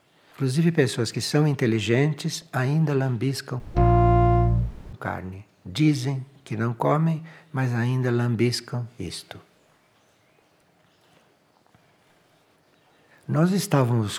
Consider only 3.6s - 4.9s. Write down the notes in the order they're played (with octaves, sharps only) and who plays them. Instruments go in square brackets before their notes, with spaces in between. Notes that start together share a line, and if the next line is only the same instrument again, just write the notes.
[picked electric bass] A#1 [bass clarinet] F4